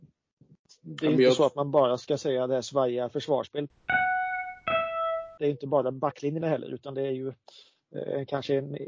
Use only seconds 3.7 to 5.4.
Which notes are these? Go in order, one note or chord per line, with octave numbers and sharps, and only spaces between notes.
F#5
E5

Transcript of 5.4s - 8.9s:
Det är inte bara backlinjerna heller utan det är ju kanske en